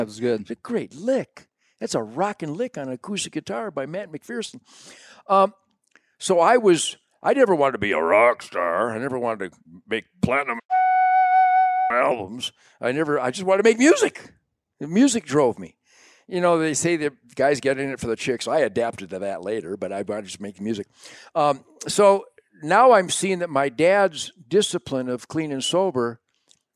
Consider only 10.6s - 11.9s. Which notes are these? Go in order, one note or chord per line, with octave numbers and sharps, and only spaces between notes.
F#5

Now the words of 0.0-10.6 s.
it was good. It's a great lick. That's a rockin' lick on an acoustic guitar by Matt McPherson. Um, so I was, I never wanted to be a rock star. I never wanted to make platinum